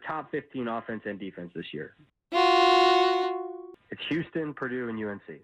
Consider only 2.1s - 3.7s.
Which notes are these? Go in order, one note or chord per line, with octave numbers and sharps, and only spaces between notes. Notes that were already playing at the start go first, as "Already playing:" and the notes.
F4 F#4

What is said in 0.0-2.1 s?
top 15 offense and defense this year.